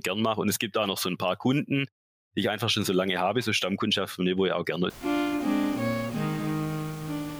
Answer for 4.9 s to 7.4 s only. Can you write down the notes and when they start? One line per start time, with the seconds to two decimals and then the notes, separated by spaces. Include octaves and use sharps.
5.02 D4 F4
5.41 G#3 C4 D4
5.77 A#2 C#5
6.12 D#3 G#3 D#4
6.43 D#3
7.08 D4